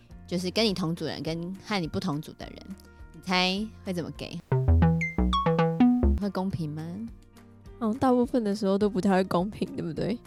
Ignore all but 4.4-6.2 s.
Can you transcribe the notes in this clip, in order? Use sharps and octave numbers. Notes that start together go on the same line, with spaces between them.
C3
E2
E3
C7
B1
C#6
E3
E3
B3
C#2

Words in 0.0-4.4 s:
就是跟你同组人跟和你不同组的人，你猜会怎么给？